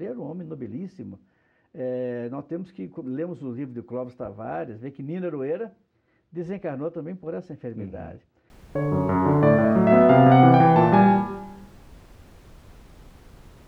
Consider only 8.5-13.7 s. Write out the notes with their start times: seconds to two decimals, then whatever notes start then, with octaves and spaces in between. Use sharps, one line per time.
8.75 D3 C#5
8.92 F#2
9.09 F#2
9.26 D3
9.42 A2 D5
9.58 A2
9.64 D#5
9.76 F#3
9.87 E5
9.92 B3
10.09 C3 F5
10.26 C3
10.32 F#5
10.43 E3
10.54 G5
10.60 E3
10.76 A#2 A5
10.92 G3 G#5